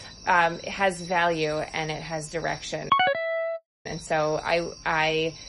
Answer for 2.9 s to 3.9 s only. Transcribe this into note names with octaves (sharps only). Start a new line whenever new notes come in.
C#6
F#5
C#5
E5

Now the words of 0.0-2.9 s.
um, has value and it has direction.